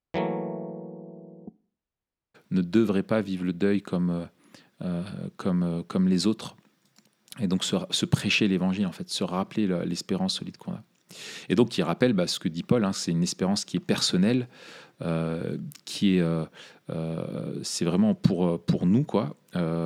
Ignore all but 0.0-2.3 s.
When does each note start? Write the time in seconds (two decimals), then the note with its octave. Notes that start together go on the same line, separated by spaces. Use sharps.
0.14 E3 F#3 A3 A#3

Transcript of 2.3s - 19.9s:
ne devrait pas vivre le deuil comme, comme, comme les autres et donc se, prêcher l'évangile, en fait, se rappeler l'espérance solide qu'on a. Et donc, il rappelle bah, ce que dit Paul, hein, c'est une espérance qui est personnelle, euh, qui est, euh, euh, c'est vraiment pour, pour nous, quoi.